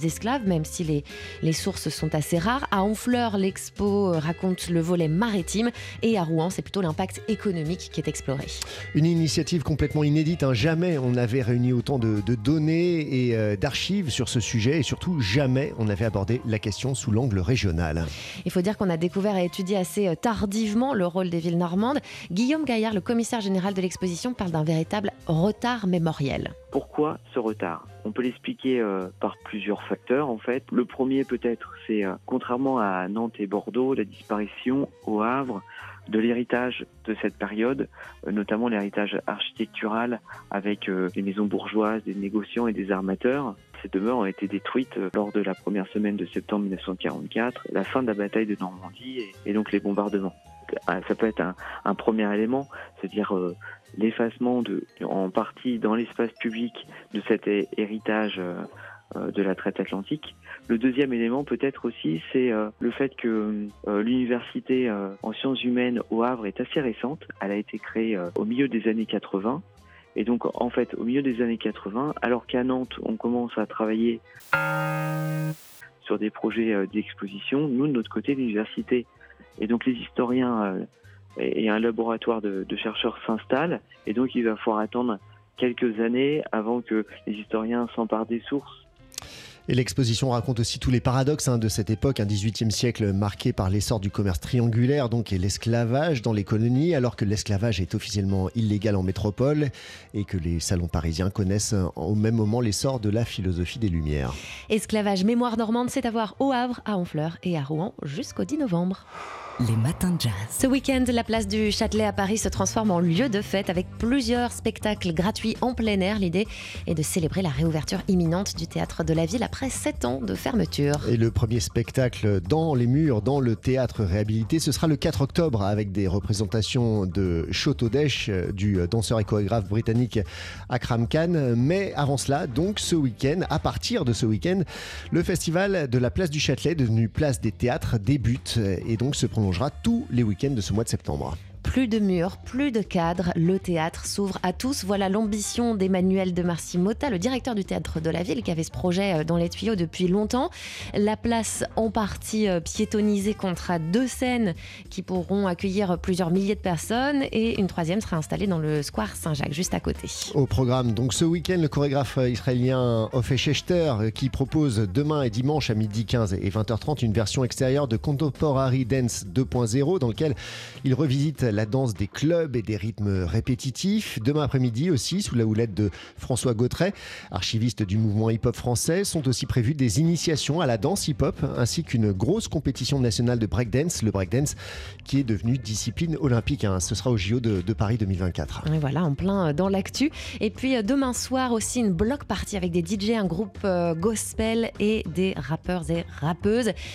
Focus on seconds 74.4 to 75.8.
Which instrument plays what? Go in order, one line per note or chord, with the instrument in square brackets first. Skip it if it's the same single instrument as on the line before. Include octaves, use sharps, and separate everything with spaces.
[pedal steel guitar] D#3 D#4 C#5 A5 F6